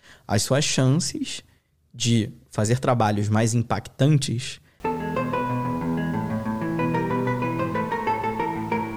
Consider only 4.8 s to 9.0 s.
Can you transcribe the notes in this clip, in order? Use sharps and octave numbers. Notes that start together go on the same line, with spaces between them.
E2 A4
G#3
B2 C5
B2 B4
B2
E2
E2
G#3
A2
A2
A2
E3
B2 B4
G3 A#4
B2 B4
B2 B4
E3 B4
G#2 C5
A3 B4
A3 A#4
A2 A4
A2 A4
E3 A#4
A2
A2 A#4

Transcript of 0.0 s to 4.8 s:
as suas chances de fazer trabalhos mais impactantes